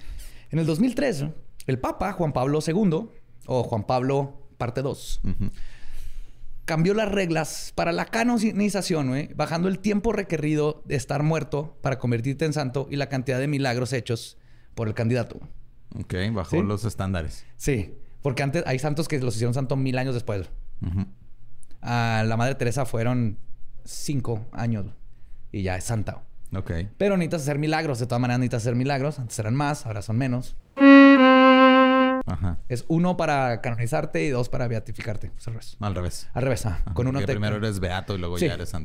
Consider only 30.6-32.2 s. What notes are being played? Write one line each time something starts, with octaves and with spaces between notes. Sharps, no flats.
C#4
C4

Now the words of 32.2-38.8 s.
Ajá. Es uno para canonizarte y dos para beatificarte. Es al revés. Al revés. Al revés, ah. Ajá, Con uno porque te... primero eres beato y luego Sí, ya eres santo.